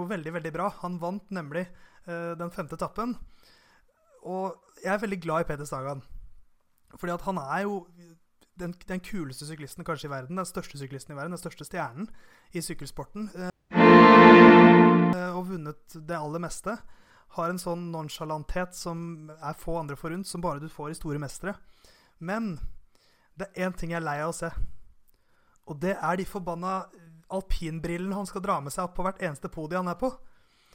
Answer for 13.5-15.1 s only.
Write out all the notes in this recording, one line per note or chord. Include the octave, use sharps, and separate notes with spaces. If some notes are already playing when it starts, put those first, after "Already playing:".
F3 A3 A#3 D4 F4 A4